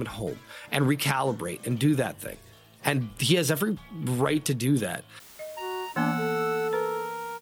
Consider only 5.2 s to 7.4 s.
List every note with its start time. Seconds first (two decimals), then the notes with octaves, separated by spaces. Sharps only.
5.39 D#5
5.57 F#4 A#5
5.96 E3 A#3 B3 D4 F#5 E6
6.19 A4
6.73 A#4 B4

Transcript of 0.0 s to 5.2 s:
at home and recalibrate and do that thing. And he has every right to do that.